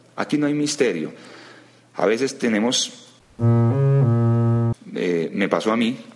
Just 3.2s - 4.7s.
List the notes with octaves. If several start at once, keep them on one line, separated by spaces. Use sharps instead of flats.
A#2
C#3
A#2